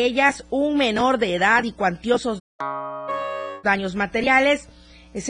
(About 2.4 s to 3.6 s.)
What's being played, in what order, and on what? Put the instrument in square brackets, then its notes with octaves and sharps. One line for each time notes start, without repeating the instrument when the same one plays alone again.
[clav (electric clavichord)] C#3 [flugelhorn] D#5
[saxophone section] G2 C#5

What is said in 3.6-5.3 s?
daños materiales. Es